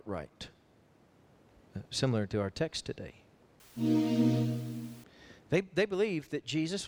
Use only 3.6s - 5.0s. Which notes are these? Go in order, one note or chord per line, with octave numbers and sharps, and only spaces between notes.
B2 A#3 D#4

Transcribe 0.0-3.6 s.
right, uh, similar to our text today.